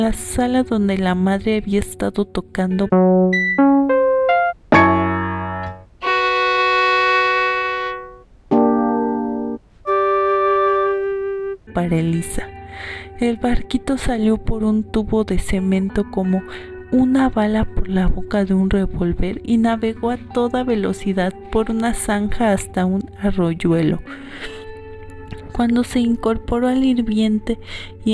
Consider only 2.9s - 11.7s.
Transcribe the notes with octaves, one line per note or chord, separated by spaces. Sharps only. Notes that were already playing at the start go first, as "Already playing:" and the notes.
F#3
B6
C#4
C5
F5
F#2 E4 A5 C#6 G#6 C#7
F#4 B4
A#3 D4 G4
G4 D5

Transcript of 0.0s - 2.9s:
la sala donde la madre había estado tocando